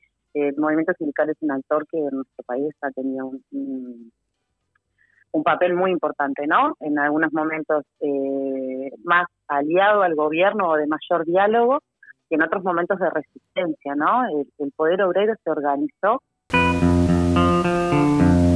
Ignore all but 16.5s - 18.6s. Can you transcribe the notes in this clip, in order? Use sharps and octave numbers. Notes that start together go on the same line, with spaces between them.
F2 B4
F2
F2
F3
F3
D3
F2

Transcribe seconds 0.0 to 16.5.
El movimiento sindical es un actor que en nuestro país ha tenido un, papel muy importante, ¿no? En algunos momentos eh, más aliado al gobierno o de mayor diálogo, y en otros momentos de resistencia, ¿no? El, poder obrero se organizó